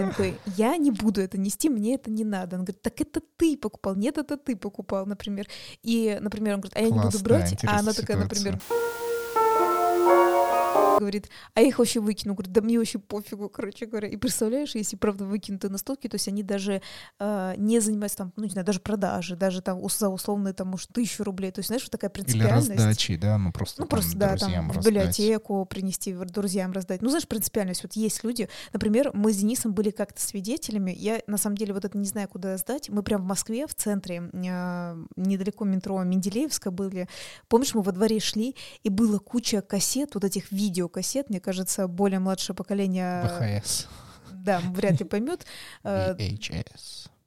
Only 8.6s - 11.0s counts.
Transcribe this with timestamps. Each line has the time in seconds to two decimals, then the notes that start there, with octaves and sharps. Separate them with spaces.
8.70 A#4
9.36 A4
9.55 F4 D#5
10.06 C#5 F5 F#5 A#5
10.50 D#5 D#6
10.75 G#3 D4 G4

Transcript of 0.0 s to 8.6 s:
Он такой, я не буду это нести, мне это не надо. Он говорит, так это ты покупал, нет, это ты покупал, например. И, например, он говорит, а я не буду брать, а интересная она такая, например, ситуация.